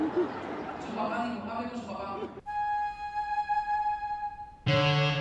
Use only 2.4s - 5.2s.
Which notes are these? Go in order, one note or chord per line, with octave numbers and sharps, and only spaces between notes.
G#5
D3 C#5